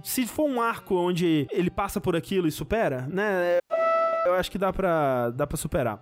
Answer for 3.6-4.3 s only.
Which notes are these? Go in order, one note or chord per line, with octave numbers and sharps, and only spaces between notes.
E5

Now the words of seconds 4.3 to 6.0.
Eu acho que dá pra, dá pra superar.